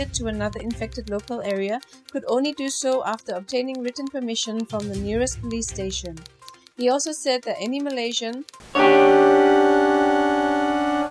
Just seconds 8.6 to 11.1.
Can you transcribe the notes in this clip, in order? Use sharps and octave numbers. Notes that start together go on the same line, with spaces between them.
C#4 D4 G4 C#5 F#5